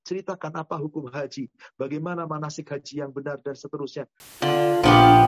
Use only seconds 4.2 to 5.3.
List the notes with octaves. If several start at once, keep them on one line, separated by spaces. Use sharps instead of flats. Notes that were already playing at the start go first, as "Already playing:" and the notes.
D3 F4
A#1 F3 B3 D4 F4 G4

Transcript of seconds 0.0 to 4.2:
Ceritakan apa hukum haji. Bagaimana manasik haji yang benar dan seterusnya.